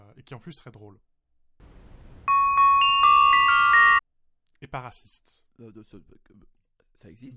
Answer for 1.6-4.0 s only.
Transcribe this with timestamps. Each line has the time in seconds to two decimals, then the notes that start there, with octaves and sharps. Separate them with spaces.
2.28 C#6
2.57 C#6
2.81 F7
3.03 D6
3.33 B6
3.48 F6
3.73 A#6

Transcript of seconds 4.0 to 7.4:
et pas raciste. De ce- ça existe.